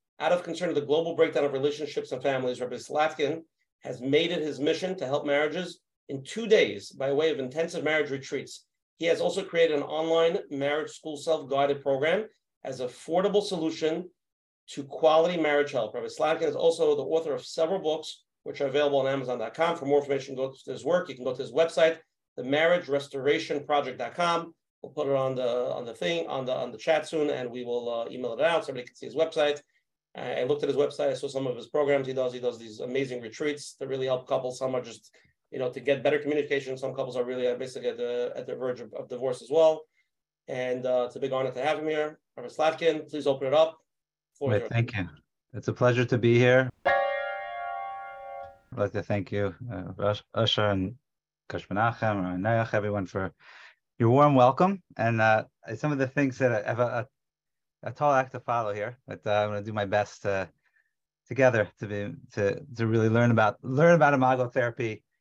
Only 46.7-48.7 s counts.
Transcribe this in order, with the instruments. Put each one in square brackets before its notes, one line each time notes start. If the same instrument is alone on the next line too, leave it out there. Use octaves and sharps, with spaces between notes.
[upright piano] C#5 D5 F5 G5 G#6 A#6